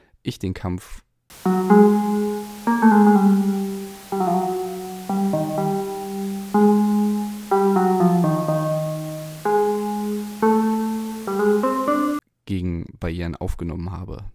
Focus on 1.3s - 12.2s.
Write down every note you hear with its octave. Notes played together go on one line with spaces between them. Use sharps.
F#3
G#3
A#3
A3
G#3
G#3
G3
G3
F#3
F3
F#3
G3
D#3
G3
G#3
G3
F#3
F3
D#3
D#3
G#3
A3
G3
G#3
C4
D4